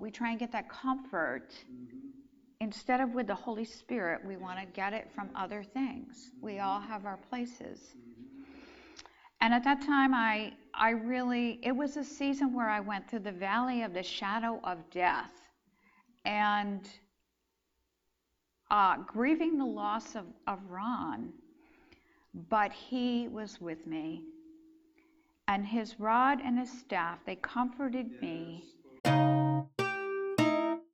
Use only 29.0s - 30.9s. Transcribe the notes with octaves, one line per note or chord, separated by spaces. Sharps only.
C#3 D#4 F5
G4
D#4 E4